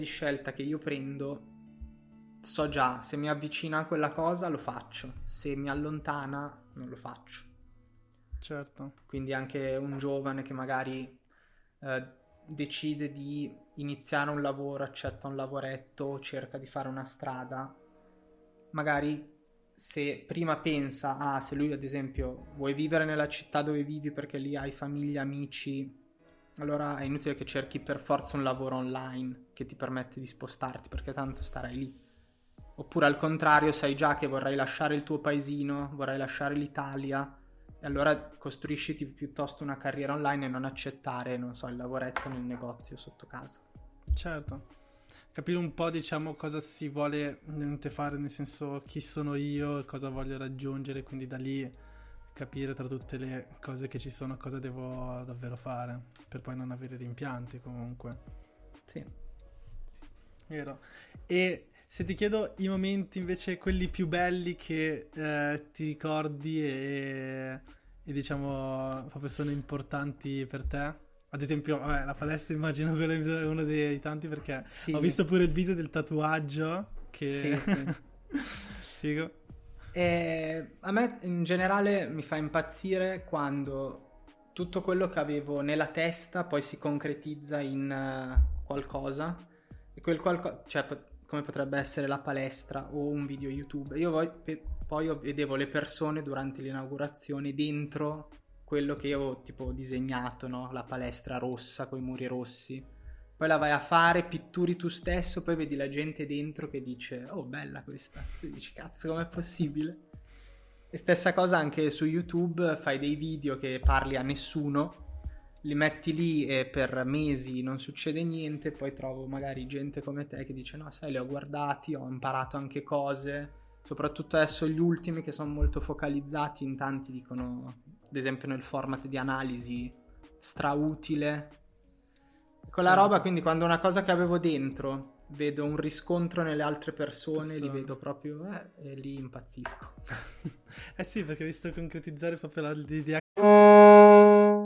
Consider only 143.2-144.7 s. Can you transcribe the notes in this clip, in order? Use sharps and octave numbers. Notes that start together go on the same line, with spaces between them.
G#3